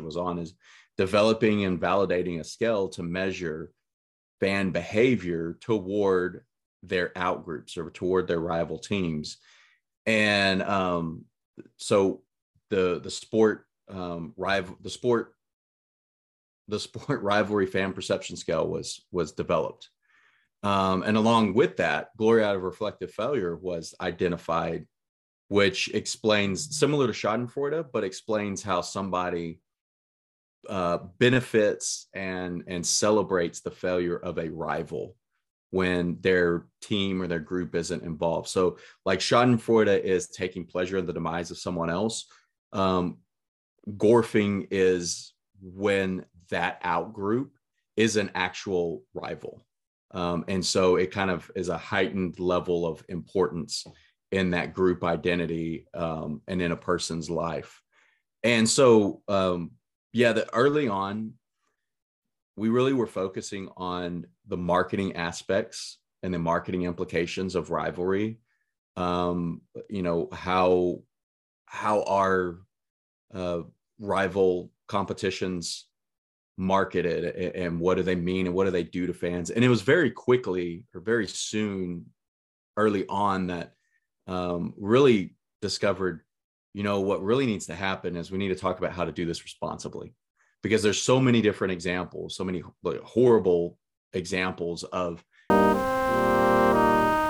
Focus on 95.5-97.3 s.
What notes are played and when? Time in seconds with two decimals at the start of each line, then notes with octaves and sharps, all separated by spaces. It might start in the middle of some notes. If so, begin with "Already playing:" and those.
Already playing: G2 G3 A#3 D#4
95.74 C4
96.07 A#2 G3 A#3
96.73 D#4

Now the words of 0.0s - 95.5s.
was on: is developing and validating a scale to measure fan behavior toward their outgroups or toward their rival teams. And um, so the the sport um, rival the sport the sport rivalry fan perception scale was was developed. Um, and along with that, glory out of reflective failure was identified, which explains similar to Schadenfreude, but explains how somebody uh, benefits and and celebrates the failure of a rival when their team or their group isn't involved. So, like Schadenfreude is taking pleasure in the demise of someone else. Um, Gorfing is when that out group is an actual rival. Um, and so it kind of is a heightened level of importance in that group identity um, and in a person's life. And so, um, yeah, the early on, we really were focusing on the marketing aspects and the marketing implications of rivalry. Um, you know how how our uh, rival competitions marketed and what do they mean and what do they do to fans and it was very quickly or very soon early on that um, really discovered you know what really needs to happen is we need to talk about how to do this responsibly because there's so many different examples so many horrible examples of